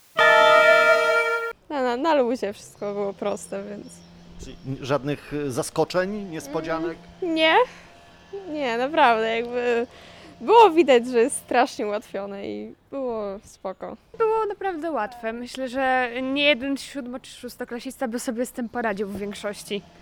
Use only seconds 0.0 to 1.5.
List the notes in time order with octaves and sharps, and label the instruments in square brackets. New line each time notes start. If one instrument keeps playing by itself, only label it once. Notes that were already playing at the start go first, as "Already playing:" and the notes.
[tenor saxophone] A#4 [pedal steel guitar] D#5 A5 [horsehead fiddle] E5